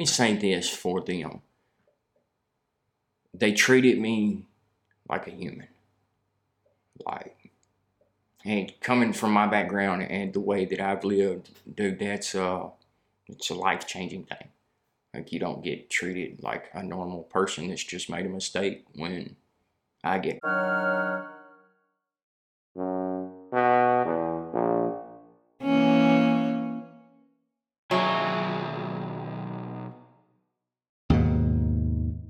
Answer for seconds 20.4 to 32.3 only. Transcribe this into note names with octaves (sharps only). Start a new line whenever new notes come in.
D#3 F#3 D4 C#5 F#5 F6
F#2
B2
E2
A#1
E3 A#3 C#4
B1 D#3 F#3 G#4 E5 G#5
D#2 G#2 B2